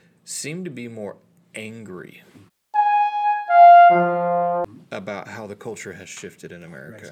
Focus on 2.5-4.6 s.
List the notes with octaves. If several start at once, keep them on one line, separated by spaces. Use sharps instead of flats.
G#5
F5
F3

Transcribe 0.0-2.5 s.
seem to be more angry